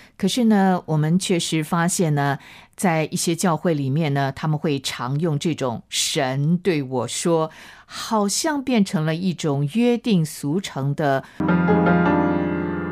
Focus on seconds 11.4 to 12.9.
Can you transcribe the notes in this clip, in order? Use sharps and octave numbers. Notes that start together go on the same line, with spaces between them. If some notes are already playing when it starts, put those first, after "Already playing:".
Already playing: F2 D#3 G3
F3 F4
F2 D#3 G3 G#3 G#4
F3 F4
F2 D#3 G3 D4